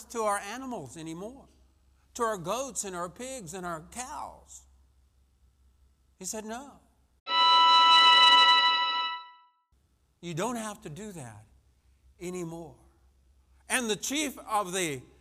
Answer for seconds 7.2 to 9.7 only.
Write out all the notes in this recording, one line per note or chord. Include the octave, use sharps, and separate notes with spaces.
B5 E6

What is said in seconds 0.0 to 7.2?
to our animals anymore, to our goats and our pigs and our cows? He said, No,